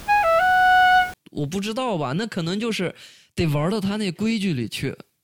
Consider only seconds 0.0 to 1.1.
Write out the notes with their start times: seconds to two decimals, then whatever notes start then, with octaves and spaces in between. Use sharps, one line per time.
0.09 G#5
0.24 E5
0.39 F#5